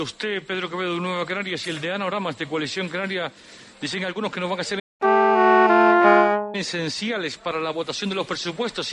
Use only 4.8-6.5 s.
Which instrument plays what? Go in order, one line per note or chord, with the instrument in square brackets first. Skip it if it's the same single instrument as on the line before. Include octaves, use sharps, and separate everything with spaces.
[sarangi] A3 [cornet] G4
[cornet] F#4
F4
[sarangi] G#3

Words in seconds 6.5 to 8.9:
esenciales para la votación de los presupuestos